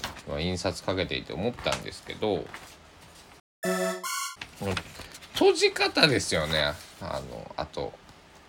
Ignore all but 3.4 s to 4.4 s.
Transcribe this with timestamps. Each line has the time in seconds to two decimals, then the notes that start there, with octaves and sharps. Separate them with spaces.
3.63 F#3 E5 A6
4.04 C6 C#6 F6 F#6 C#7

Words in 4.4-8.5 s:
閉じ方ですよね。あのあと、